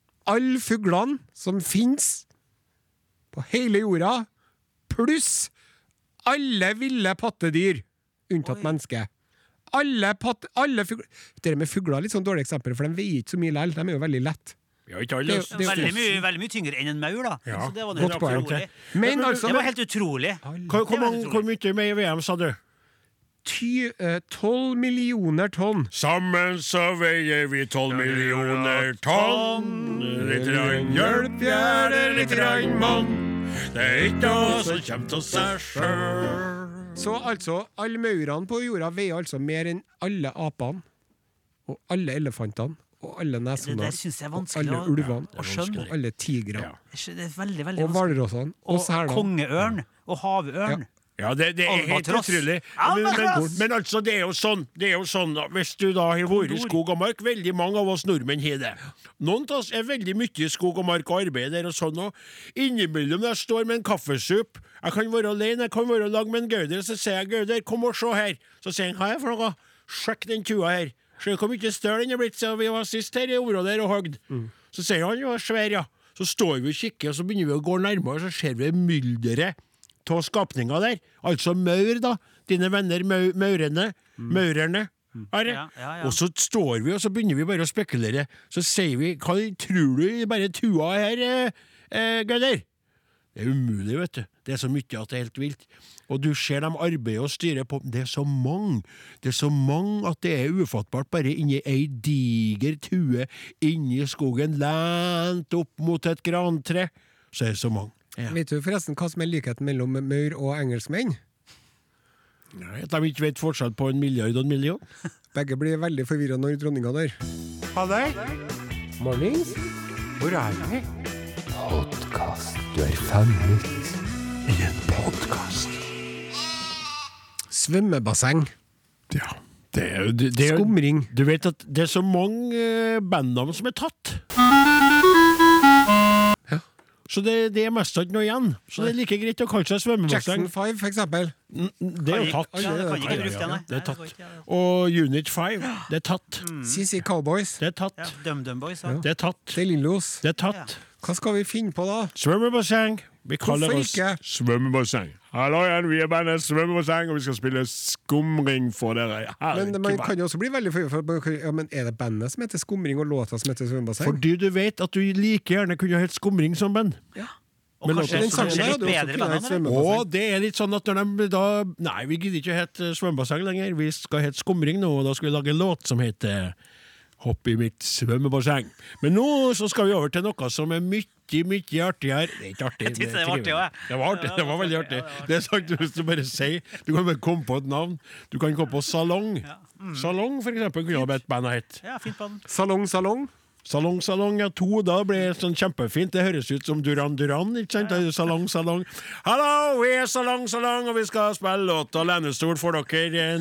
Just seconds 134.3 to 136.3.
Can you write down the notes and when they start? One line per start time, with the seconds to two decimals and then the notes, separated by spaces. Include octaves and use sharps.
134.38 B3
134.51 C#4
134.65 D4
134.80 C#4
134.90 D4
135.03 F#4
135.14 E4
135.39 E4
135.63 C#4
135.88 G#3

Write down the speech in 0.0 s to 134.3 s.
alle fuglene som fins på hele jorda, pluss alle ville pattedyr, unntatt mennesket. Alle, patt, alle fugler Det med fugler er litt sånn dårlig eksempel, for de veier ikke så mye likevel. De er jo veldig lett. Ja, ikke alle. Det- det- Veldig mye, veldig mye tyngre enn en maur, da. Ja. Så det var Godt helt poeng. utrolig. Men altså Det var helt utrolig. Hvor, hvor, mange, hvor mye med i VM, sa du? ty, eh, 12 millioner tonn. Sammen så veier vi tolv millioner tonn. Litt rann hjelp, gjør det litt rann mann. Det er ikke noe som kommer til seg sjøl. Så altså, alle maurene på jorda veier altså mer enn alle apene, og alle elefantene, og alle Det neshornene, syns jeg er og vanskelig alle å, ulvene, skjønne. og alle tigrene, og hvalrossene, og Og kongeørn og havørn. Ja, det, det er helt utrolig. Men, men, men altså, det er jo sånn, det er jo sånn da, Hvis du da har vært i skog og mark Veldig mange av oss nordmenn har det. Noen av oss er veldig mye i skog og mark og arbeider og sånn. Og innimellom når jeg står med en kaffesup Jeg kan være alene, jeg kan være lag med en Gauder, så sier jeg 'Gauder, kom og se her'. Så sier han 'Hva er det for noe?' 'Sjekk den kua her'. Se hvor mye støl den er blitt siden vi var sist her i området her og hogd. Så sier han 'Jo, svær', ja. Så står vi og kikker, og så begynner vi å gå nærmere, og så ser vi mylderet av skapninger der. Altså maur, da. Dine venner mau, maurene. Maurerne. Mm. Ja, ja, ja. Og så står vi og så begynner vi bare å spekulere. Så sier vi Hva tror du bare tua her, eh, eh, Gauder? Det er umulig, vet du. Det er så mye at det er helt vilt. Og du ser dem arbeider og styrer på Det er så mange. Det er så mange at det er ufattbart. Bare inni ei diger tue inni skogen, lent opp mot et grantre, så er det så mange. Ja. Vet du forresten hva som er likheten mellom maur og engelskmenn? Nei, At de ikke vet forskjell på en milliard og en million? Begge blir veldig forvirra når dronninga dør. Mornings. Hvor er vi? Podkast. Du er fanget i en podkast. Svømmebasseng. Ja. Det er det, det er, Skumring. Du vet at det er så mange eh, bandnavn som er tatt.